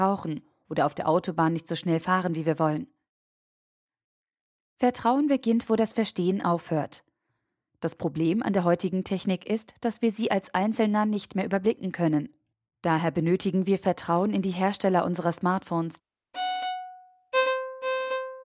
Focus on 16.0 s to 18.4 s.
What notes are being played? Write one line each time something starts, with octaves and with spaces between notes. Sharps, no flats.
F#5
C5
C5